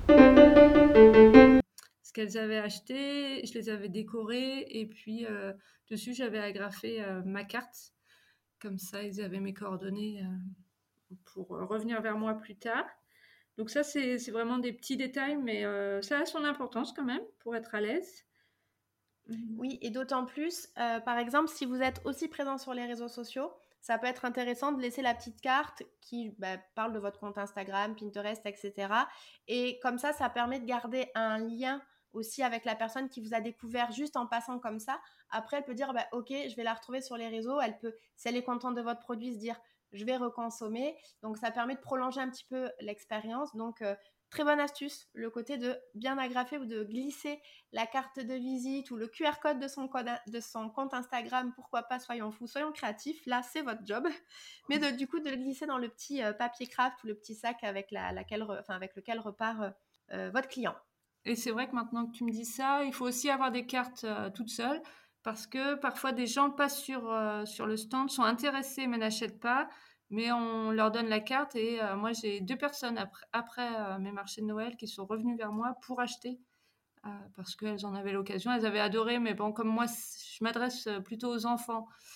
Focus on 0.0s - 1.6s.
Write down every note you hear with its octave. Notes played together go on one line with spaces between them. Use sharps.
D4
C4
D4
D4
D4
A3
A3
C4